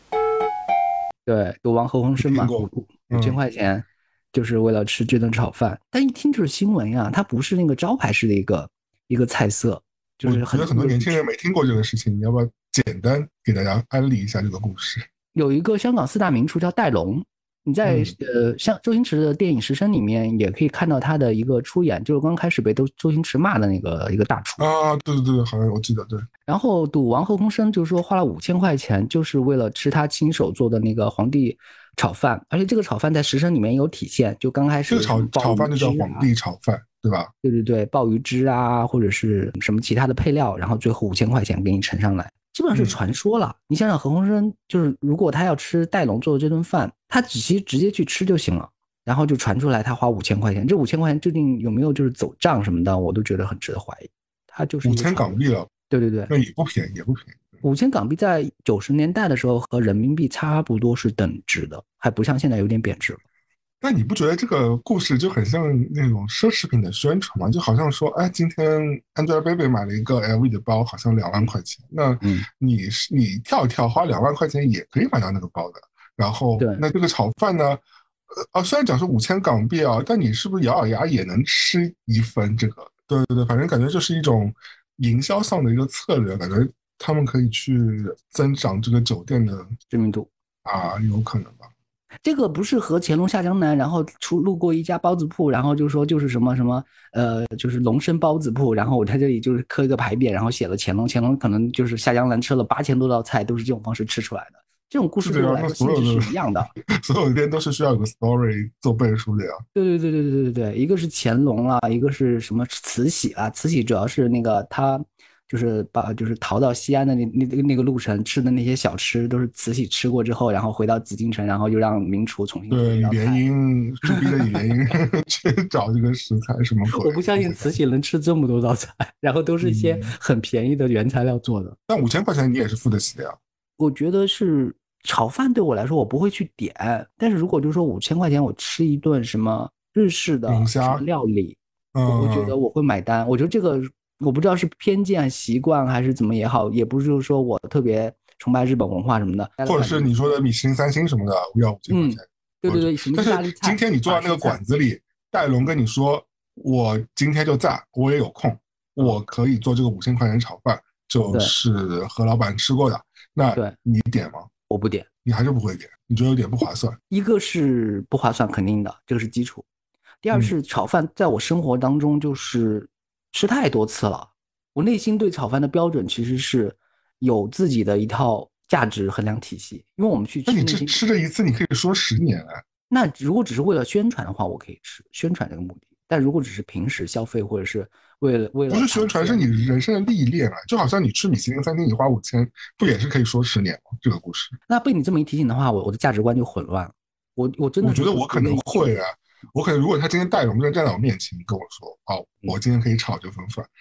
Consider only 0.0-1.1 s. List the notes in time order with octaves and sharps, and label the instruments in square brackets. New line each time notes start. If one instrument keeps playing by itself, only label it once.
[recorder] A4 [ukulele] F#5 G#5
[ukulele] F#5 G#5
F5 G5